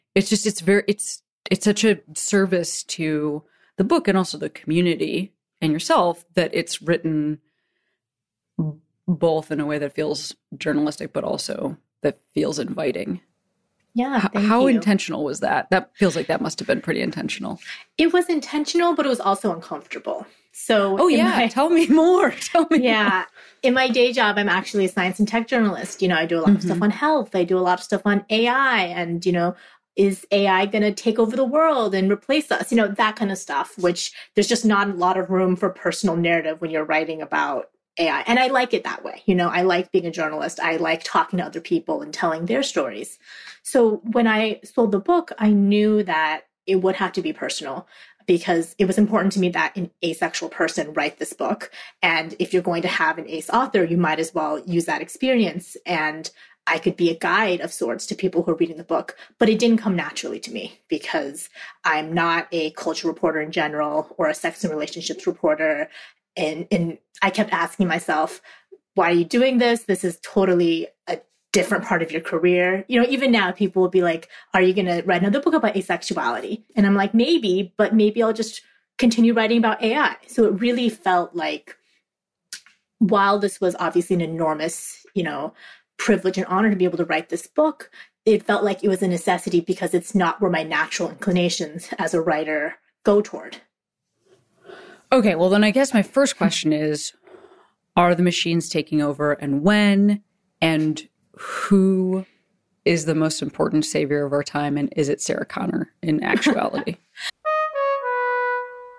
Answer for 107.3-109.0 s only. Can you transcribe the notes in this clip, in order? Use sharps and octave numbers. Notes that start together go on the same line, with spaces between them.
D#5
C#5
B4